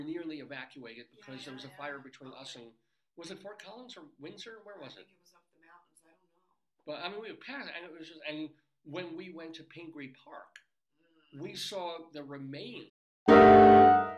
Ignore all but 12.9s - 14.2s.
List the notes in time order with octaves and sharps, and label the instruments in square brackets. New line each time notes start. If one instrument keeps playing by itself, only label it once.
[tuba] G2 [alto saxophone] A3 [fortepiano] D#4 A#4 E5 [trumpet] F#5